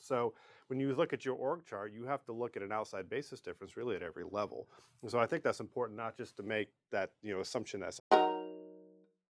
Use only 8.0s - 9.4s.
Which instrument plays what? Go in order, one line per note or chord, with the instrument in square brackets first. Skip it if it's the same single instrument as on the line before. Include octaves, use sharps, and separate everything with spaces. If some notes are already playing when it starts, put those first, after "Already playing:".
[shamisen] F#3 D#4 A#4